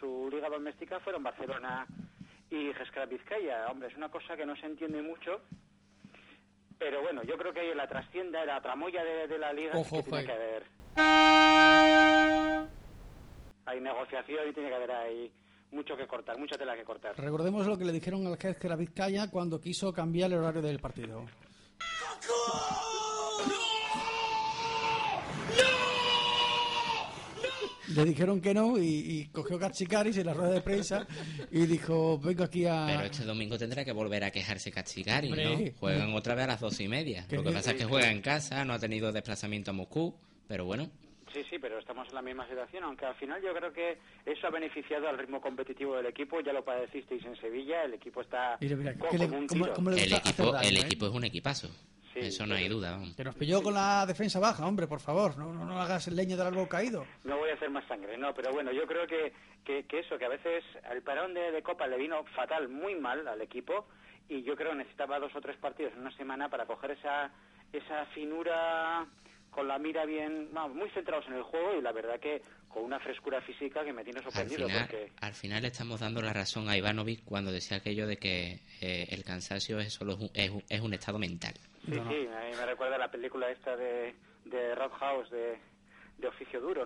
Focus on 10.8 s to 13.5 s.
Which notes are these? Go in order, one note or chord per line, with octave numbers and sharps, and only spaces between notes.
D#4 G5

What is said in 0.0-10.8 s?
su liga doméstica fueron Barcelona y Gescra Vizcaya. Hombre, es una cosa que no se entiende mucho, pero bueno, yo creo que hay la trascienda, la tramoya de, de la liga, Ojo, que tiene que haber,